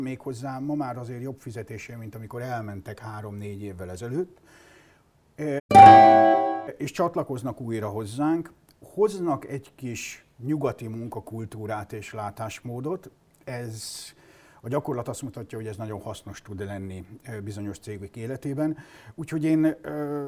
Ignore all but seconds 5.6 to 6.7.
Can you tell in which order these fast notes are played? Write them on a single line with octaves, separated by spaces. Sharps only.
D5 G4 F#5 C#5 E4